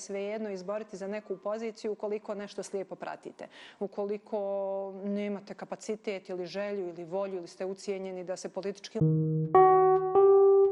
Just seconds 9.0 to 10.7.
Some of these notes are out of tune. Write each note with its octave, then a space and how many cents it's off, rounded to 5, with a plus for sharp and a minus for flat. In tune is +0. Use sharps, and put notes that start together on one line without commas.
D#3 +20
F#4 +25
G4 +5